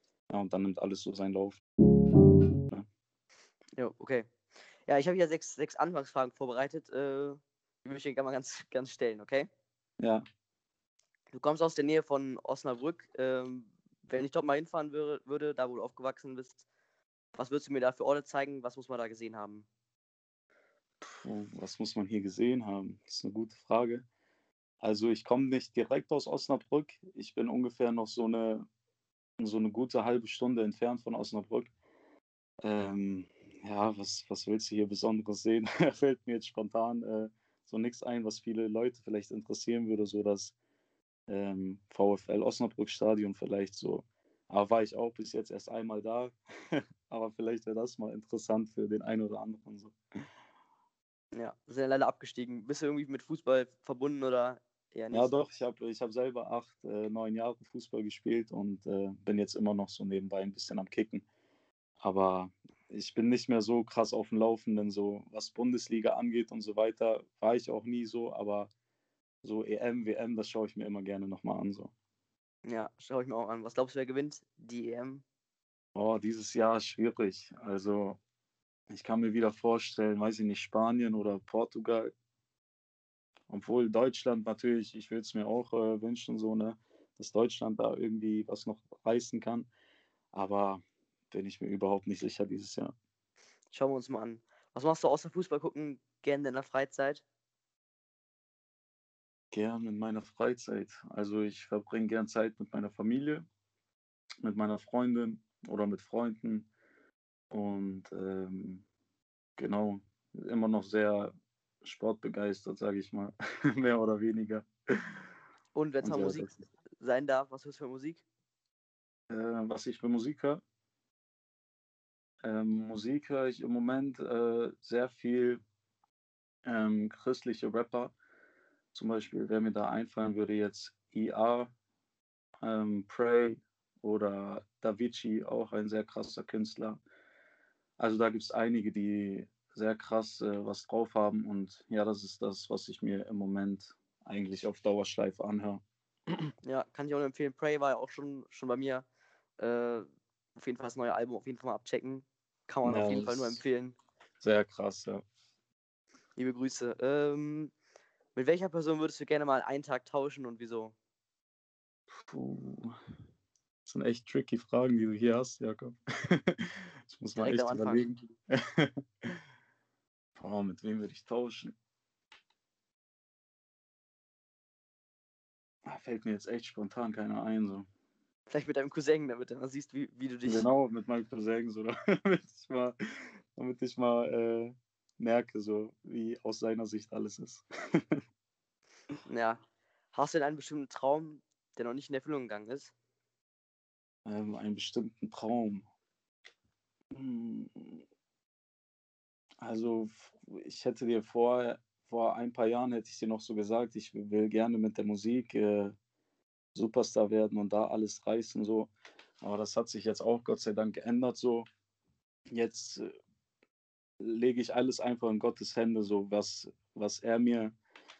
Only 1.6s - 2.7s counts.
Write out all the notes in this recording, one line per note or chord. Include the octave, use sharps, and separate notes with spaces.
C#2 C#3 F3
F#1 F#2 D3 G3
C#3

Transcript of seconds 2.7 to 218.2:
Ne? Ja, okay. Ja, ich habe hier sechs, sechs Anfangsfragen vorbereitet. Äh, die möchte ich gerne mal ganz, ganz stellen, okay? Ja. Du kommst aus der Nähe von Osnabrück. Ähm, wenn ich dort mal hinfahren würde, würde, da wo du aufgewachsen bist, was würdest du mir da für Orte zeigen? Was muss man da gesehen haben? Puh, was muss man hier gesehen haben? Das ist eine gute Frage. Also ich komme nicht direkt aus Osnabrück. Ich bin ungefähr noch so eine, so eine gute halbe Stunde entfernt von Osnabrück. Ähm, ja, was, was willst du hier Besonderes sehen? Fällt mir jetzt spontan äh, so nichts ein, was viele Leute vielleicht interessieren würde, so das ähm, VfL Osnabrück Stadion vielleicht so. Aber war ich auch bis jetzt erst einmal da. Aber vielleicht wäre das mal interessant für den einen oder anderen so. Ja, sind ja leider abgestiegen. Bist du irgendwie mit Fußball verbunden oder eher nicht? Ja, doch. Ich habe ich hab selber acht, äh, neun Jahre Fußball gespielt und äh, bin jetzt immer noch so nebenbei ein bisschen am Kicken. Aber ich bin nicht mehr so krass auf dem Laufenden, so was Bundesliga angeht und so weiter, war ich auch nie so, aber so EM, WM, das schaue ich mir immer gerne nochmal an. So. Ja, schaue ich mir auch an. Was glaubst du, wer gewinnt die EM? Oh, dieses Jahr ist schwierig. Also, ich kann mir wieder vorstellen, weiß ich nicht, Spanien oder Portugal. Obwohl Deutschland natürlich, ich würde es mir auch äh, wünschen, so, ne, dass Deutschland da irgendwie was noch reißen kann. Aber bin ich mir überhaupt nicht sicher dieses Jahr. Schauen wir uns mal an. Was machst du außer Fußball gucken gerne in der Freizeit? Gern in meiner Freizeit. Also ich verbringe gern Zeit mit meiner Familie, mit meiner Freundin oder mit Freunden. Und ähm, genau, immer noch sehr sportbegeistert, sage ich mal. Mehr oder weniger. Und wenn es mal Musik sein darf, was hörst du für Musik? Äh, was ich für Musik höre? Ähm, Musik höre ich im Moment äh, sehr viel ähm, christliche Rapper. Zum Beispiel, wer mir da einfallen würde, jetzt IA, ähm, Prey oder Davici, auch ein sehr krasser Künstler. Also da gibt es einige, die sehr krass äh, was drauf haben und ja, das ist das, was ich mir im Moment eigentlich auf Dauerschleife anhöre. Ja, kann ich auch empfehlen. Prey war ja auch schon, schon bei mir. Äh, auf jeden Fall das neue Album auf jeden Fall mal abchecken. Kann man ja, auf jeden Fall nur empfehlen. Sehr krass, ja. Liebe Grüße. Ähm, mit welcher Person würdest du gerne mal einen Tag tauschen und wieso? Puh. Das sind echt tricky Fragen, die du hier hast, Jakob. ich muss mal Direkt echt überlegen. Boah, mit wem würde ich tauschen? Ah, fällt mir jetzt echt spontan keiner ein. So. Vielleicht mit deinem Cousin, damit du mal siehst, wie, wie du dich. Genau, mit meinem Cousin, so, damit ich mal, damit ich mal äh, merke, so wie aus seiner Sicht alles ist. ja. Hast du denn einen bestimmten Traum, der noch nicht in Erfüllung gegangen ist? Ähm, einen bestimmten Traum. Hm. Also, ich hätte dir vor, vor ein paar Jahren hätte ich dir noch so gesagt, ich will gerne mit der Musik äh, Superstar werden und da alles reißen so. Aber das hat sich jetzt auch Gott sei Dank geändert so. Jetzt äh, lege ich alles einfach in Gottes Hände so, was was er mir